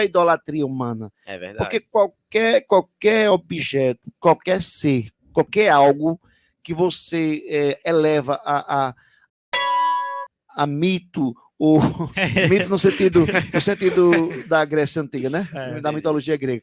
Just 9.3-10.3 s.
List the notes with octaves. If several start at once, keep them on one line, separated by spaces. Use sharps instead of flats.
C#5 B5